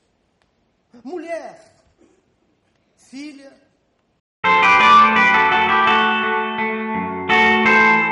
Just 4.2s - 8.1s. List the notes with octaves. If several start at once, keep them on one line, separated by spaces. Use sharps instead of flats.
F#2 A4 C5
G4 B4
A3 B4 D5
A4 C5
F#2 G4 B4
F#4 A4
A3 F#4 A4
E4 G4
A3 F#4 A4
A3
A3
F#2
A3 F#4 A4
E3 A4 C5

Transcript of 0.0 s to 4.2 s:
Mulher, filha,